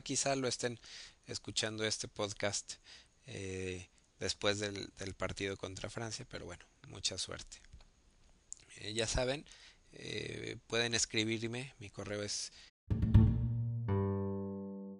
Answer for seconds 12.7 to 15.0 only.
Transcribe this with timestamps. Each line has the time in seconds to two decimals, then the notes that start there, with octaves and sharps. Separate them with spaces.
12.90 A2
13.02 A2
13.14 A2
13.27 A#2
13.88 G2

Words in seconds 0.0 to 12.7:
Quizá lo estén escuchando este podcast eh, después del, del, partido contra Francia, pero bueno, mucha suerte. Eh, ya saben, eh, pueden escribirme, mi correo es